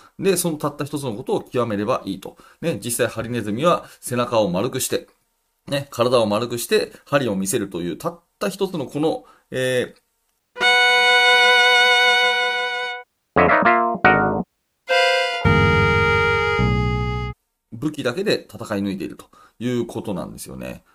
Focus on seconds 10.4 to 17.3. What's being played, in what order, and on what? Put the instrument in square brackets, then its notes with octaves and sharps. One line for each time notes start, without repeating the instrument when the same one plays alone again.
[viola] B4 F#5
[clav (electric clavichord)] F2 D3 C#5 D#5 E5
D#4 B4 C#5 D5 E5 F5
A#3 F4 E5
G#1 D3 F#4 A#4 D#5 F#5
[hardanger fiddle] B4 F5 [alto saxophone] C5
[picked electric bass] G1 E2 G#2 [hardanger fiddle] G#4 [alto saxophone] A#4
[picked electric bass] B1 A2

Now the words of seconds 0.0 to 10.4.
で、そのたった一つのことを極めればいいと。ね、実際ハリネズミは背中を丸くして、ね、体を丸くして針を見せるという、たった一つのこの、えー